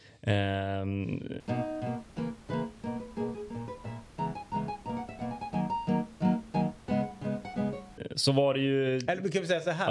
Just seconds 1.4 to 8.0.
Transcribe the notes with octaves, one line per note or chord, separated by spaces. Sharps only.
B2 A#3 D#4
B2 A#3
C#3 E3 A#3
C#3 E3 A#3 B4
B2 A#3
B4
B2 A#3 G#4
G#4
A#2 A#3
B4
A#2 A#3 E5
C#3 E3 G#3 B3 A#5
G#5
C#3 E3 G#3 B3 A#5
G#5
B2 A#3 A#5
F#5
E5
B2 A#3 F#5
G#5
G#5
D#3 F#3 A#3 G#5
A#5
D#3 F#3 A#3
D#3 F#3 A#3
D#3 F#3 A#3 G#5
C#3 G#3 B3 F#5
C#3 G#3 B3
F#5
C#3 E3 G#3 B3 E5
C#5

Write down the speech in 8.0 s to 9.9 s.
så var det ju... Eller vi kan säga så här.